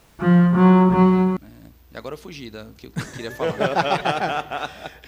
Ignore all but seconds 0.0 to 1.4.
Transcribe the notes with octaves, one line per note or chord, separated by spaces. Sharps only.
F3
F#3
F#3